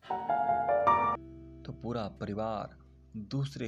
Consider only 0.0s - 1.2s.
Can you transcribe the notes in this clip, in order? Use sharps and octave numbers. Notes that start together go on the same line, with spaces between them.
F#5 A#5
F5 G#5
F5 G#5
D5 F5
A#5 D6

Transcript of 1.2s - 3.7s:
तो पूरा परिवार दूसरे